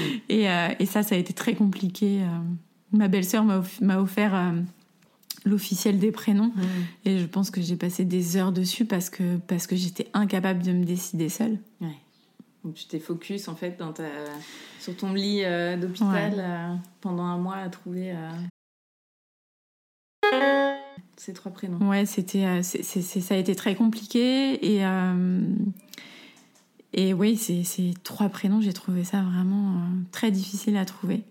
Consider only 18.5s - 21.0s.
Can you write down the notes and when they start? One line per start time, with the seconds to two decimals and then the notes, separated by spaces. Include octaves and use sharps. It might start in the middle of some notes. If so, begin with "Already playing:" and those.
20.23 G#4
20.32 C4
20.40 C#4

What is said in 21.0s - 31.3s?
ces trois prénoms. Ouais, c'était, c'est, ça a été très compliqué et et oui, ces, ces trois prénoms, j'ai trouvé ça vraiment très difficile à trouver.